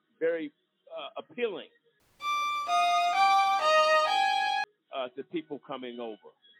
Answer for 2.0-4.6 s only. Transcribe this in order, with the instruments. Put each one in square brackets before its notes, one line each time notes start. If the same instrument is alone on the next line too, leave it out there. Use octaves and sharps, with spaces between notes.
[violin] D6
[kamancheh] F5 [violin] D#6
[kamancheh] G5 [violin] D6
[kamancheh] D#5 [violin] A#5
[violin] G5 [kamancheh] G#5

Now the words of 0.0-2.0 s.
very uh, appealing